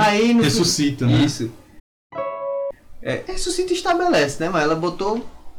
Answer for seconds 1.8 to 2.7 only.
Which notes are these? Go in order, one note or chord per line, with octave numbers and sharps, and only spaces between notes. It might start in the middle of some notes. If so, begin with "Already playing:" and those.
C#5 E5 B5